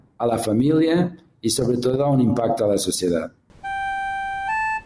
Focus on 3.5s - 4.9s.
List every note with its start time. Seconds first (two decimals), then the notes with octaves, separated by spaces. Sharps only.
3.64 G5
4.48 A5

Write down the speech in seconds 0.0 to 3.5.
a la familia y sobre todo a un impacto a la sociedad.